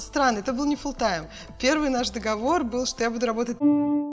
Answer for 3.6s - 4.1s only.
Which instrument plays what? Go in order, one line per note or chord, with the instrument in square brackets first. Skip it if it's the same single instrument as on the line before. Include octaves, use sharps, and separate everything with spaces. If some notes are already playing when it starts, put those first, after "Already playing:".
Already playing: [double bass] D4